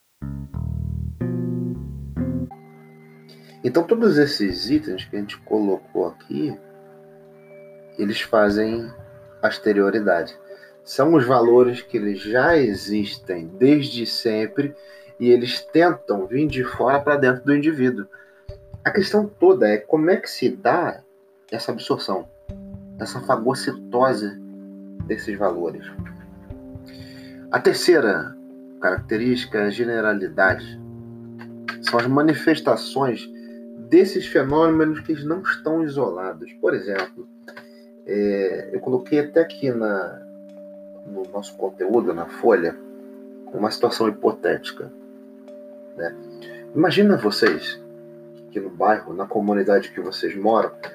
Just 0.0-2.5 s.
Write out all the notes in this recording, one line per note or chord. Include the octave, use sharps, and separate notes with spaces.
C#2
D#1
B2 F3
C#2
E2 B2 C4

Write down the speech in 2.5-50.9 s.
Então, todos esses itens que a gente colocou aqui, eles fazem a exterioridade são os valores que eles já existem desde sempre e eles tentam vir de fora para dentro do indivíduo. A questão toda é como é que se dá essa absorção, essa fagocitose desses valores. A terceira característica é a generalidade. São as manifestações desses fenômenos que não estão isolados. Por exemplo, é, eu coloquei até aqui na, no nosso conteúdo, na folha, uma situação hipotética. Né? Imagina vocês que no bairro, na comunidade que vocês moram,